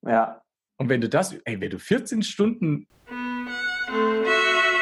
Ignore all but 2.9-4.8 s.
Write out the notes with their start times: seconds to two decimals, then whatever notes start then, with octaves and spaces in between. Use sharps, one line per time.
3.09 B3
3.50 F#5
3.90 A3 C4
4.24 F#4 E5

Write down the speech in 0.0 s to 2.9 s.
Ja. Und wenn du das, ey, wenn du 14 Stunden